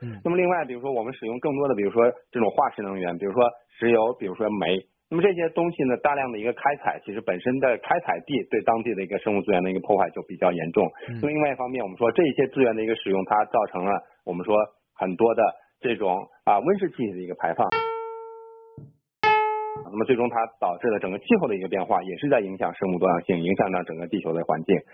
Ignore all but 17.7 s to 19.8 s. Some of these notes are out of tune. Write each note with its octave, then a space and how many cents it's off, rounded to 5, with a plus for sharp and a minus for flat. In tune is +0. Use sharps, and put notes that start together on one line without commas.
A4 +45
A4 -40